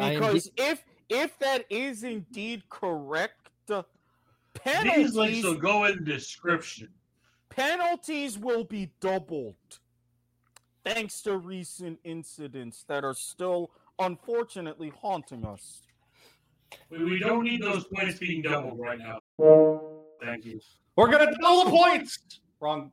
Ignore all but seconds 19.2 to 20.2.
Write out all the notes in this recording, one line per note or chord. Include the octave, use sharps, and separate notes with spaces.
D#3